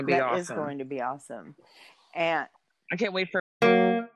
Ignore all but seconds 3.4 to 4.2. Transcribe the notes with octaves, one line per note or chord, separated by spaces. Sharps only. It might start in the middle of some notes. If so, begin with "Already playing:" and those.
F#3 A#3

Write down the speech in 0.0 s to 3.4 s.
be That is awesome. going to be awesome. And I can't wait for